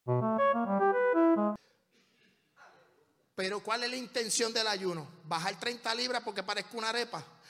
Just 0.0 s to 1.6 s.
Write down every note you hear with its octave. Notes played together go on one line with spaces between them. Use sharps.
B2
A3
C#5
A#3
G3
G4
B4
E4
G#3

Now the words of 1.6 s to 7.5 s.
Pero ¿cuál es la intención del ayuno? ¿Bajar 30 libras porque parezco una arepa?